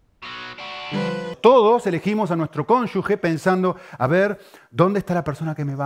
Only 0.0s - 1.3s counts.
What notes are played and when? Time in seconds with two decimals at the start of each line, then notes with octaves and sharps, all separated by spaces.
0.23 B2 F#3
0.59 D4 F#4
0.92 D3 F3 G3 B4